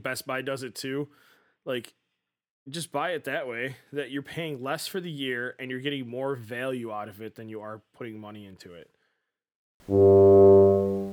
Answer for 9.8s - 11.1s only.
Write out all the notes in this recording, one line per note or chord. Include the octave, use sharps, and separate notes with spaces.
G2